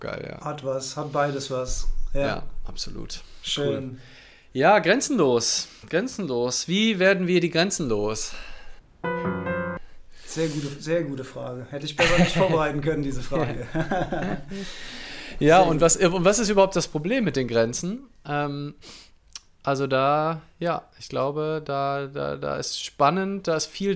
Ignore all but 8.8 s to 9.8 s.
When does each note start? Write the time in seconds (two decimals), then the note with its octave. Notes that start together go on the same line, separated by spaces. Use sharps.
9.04 F3 B4
9.25 F#2
9.46 F3 C5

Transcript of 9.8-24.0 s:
Sehr gute, sehr gute Frage. Hätte ich besser nicht vorbereiten können, diese Frage. ja, und was, und was ist überhaupt das Problem mit den Grenzen? Ähm, also da, ja, ich glaube, da, da, da ist spannend, da ist viel